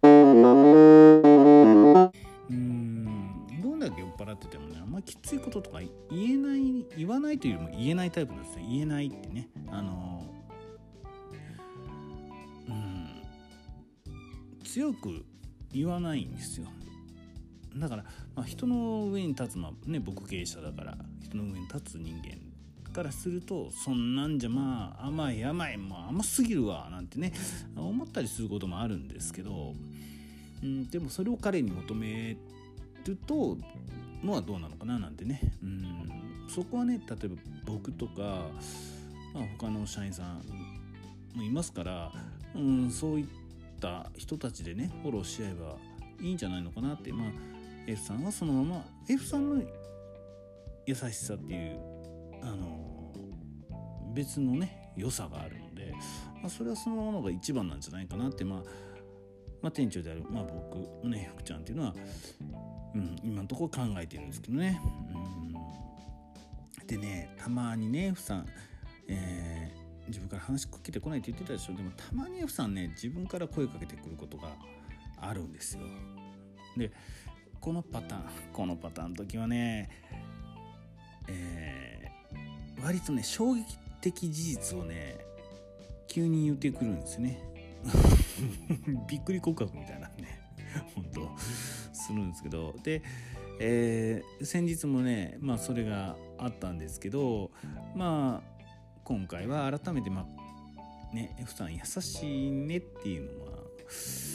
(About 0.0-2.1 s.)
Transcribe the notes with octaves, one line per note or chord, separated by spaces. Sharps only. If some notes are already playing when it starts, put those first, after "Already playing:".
D3
C#3
A#2
B2
C#3
D3
D#3
D3
C#3
D3
A2
G#2
D3
F#3